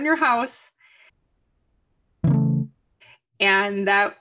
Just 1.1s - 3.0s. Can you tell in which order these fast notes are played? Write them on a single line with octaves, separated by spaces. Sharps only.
E3 C#3 A#3 A3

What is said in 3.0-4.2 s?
And that